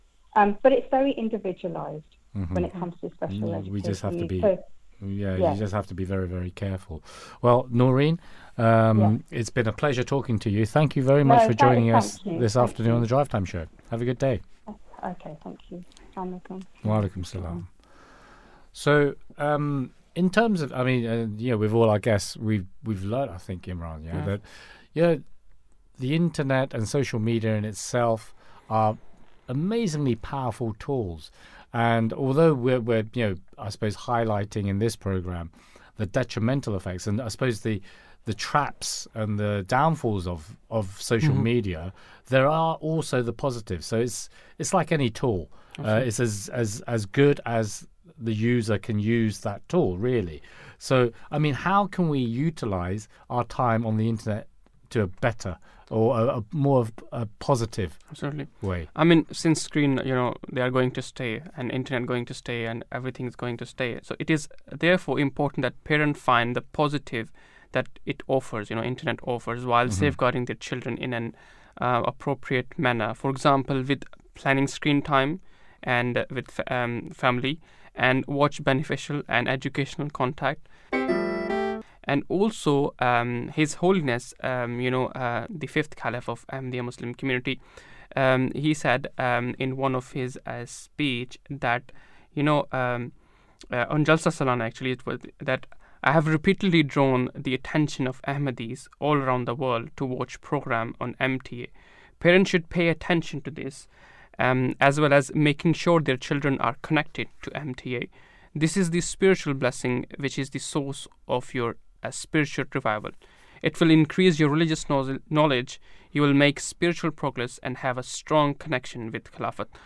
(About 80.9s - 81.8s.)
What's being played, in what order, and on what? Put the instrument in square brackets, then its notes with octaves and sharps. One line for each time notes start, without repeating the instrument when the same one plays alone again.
[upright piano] C4 C#7 [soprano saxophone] G4
[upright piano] F3 G3 A3 [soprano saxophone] E5
[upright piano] A3 [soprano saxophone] G4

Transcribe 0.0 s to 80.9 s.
um, but it's very individualized when it comes to special Mm, education. we just have to be- So, Yeah, Yeah. you just have to be very, very careful. Well, Noreen, um, it's been a pleasure talking to you. Thank you very much No, for joining us you, this thank afternoon on the Drive Time Show. Have a good day. okay, thank you. Alaikum salam. So, um, in terms of, I mean, uh, you know, with all our guests, we've we've learned, I think, Imran, yeah, Yeah. that you know, the internet and social media in itself are amazingly powerful tools. And although we're, we're, you know, I suppose highlighting in this program the detrimental effects, and I suppose the the traps and the downfalls of of social media, there are also the positives. So it's it's like any tool. Uh, it's as as as good as the user can use that tool, really. So, I mean, how can we utilize our time on the internet to a better or a, a more of a positive Absolutely. way? I mean, since screen, you know, they are going to stay, and internet going to stay, and everything is going to stay. So it is therefore important that parents find the positive that it offers, you know, internet offers, while safeguarding their children in an uh, appropriate manner. For example, with planning screen time and uh, with um, family, and watch beneficial and educational contact.